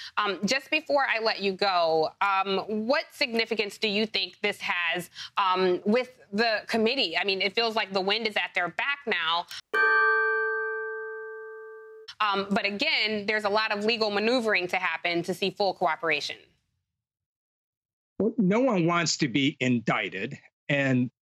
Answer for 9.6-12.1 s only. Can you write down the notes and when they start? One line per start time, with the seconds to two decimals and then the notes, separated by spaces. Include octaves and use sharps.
9.74 A4 D6 G6 A6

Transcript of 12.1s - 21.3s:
Um, but again, there's a lot of legal maneuvering to happen to see full cooperation. Well, no one wants to be indicted. And